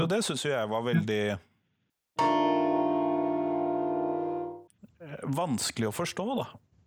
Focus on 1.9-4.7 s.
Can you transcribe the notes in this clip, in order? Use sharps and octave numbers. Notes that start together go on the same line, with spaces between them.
G2 D#3 A3 D4 F4 A#4 A#5